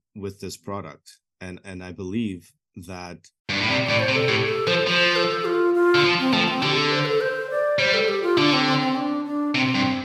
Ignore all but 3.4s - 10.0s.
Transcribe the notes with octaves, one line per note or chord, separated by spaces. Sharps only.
G2
A2
C3 D5
A2 D5
C5
C3
A4
A2 G4
A4
F3 C5
F3 C5
A4
F4
F4
D3
F3
C4
F3 A3
C4
D3 G4
A4
C5
A4
C5
D5
G3 C5
A4
G4
F4
D3 D4
C4
C4
C4
D4
D4
C3 C4
G2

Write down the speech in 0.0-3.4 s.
with this product. And and i believe that